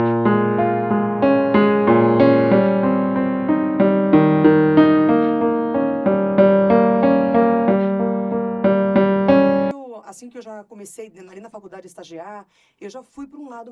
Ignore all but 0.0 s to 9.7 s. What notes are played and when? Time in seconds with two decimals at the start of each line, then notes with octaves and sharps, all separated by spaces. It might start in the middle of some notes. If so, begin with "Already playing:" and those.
Already playing: A#2
0.25 G#3
0.58 F4
0.90 G#3
1.22 C#4
1.54 G#3
1.87 A#2
2.20 C#4
2.51 G3
2.83 C4
3.16 C4
3.49 D#4
3.80 G3
4.13 D#3
4.44 D#3
4.77 D#4
5.09 A#3
5.41 A#3
5.74 C#4
6.06 G3
6.38 G3
6.70 A#3
7.03 C#4
7.34 A#3
7.68 G3
7.99 A#3
8.32 A#3
8.64 G3
8.96 G3
9.28 C#4